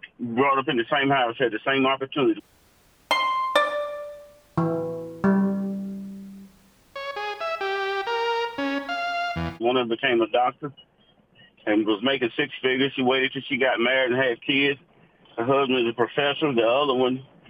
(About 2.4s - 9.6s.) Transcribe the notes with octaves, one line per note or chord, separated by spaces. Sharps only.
C6
D5
E3
G3
C#5
G#4
E5
G4
A#4
C#4
F5
E2